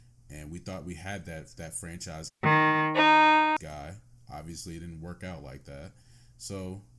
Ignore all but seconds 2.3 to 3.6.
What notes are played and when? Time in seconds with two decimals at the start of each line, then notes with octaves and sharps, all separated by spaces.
2.45 D#3
2.95 D#4